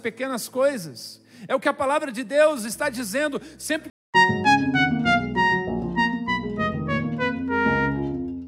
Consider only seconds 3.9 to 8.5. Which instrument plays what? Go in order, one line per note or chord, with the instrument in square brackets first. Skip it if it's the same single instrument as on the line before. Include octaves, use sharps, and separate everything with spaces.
[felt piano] F#3 [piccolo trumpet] A#5
[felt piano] G#2
[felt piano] C#3 [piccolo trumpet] G#5
[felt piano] F2
[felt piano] D#3 [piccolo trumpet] F#5
[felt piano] A#3
[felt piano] B1 [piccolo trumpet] F5
[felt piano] G#3
[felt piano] F#3 [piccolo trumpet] A#5
[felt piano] F#3
A#1
F3
[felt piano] A#3 [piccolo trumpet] A#5
[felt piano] A#3
[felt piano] B1 [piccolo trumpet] B5
[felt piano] G#3
[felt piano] F1 [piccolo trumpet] D#5
[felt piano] D#3
[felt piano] A#2 [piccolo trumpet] C#5
[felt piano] A#3
[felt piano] F2 [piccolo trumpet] B4
[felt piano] F2
[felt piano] G#3 [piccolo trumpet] A#4
[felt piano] C#2
C#3
F4
F2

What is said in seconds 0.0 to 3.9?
pequenas coisas. É o que a palavra de Deus está dizendo. Sempre